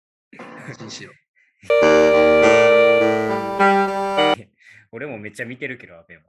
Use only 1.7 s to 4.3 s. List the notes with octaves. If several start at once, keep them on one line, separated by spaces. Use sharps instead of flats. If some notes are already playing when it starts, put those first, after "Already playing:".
Already playing: A#4 D5
D#2
D#2
A2
A2
A2
G3
G3
G3
D#3 D5 F#5